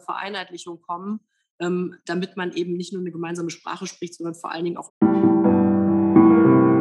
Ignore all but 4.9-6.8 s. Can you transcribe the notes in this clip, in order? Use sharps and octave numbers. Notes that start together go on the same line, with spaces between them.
A2 G3
A2
G2 B2
E3
A2
A#3
C3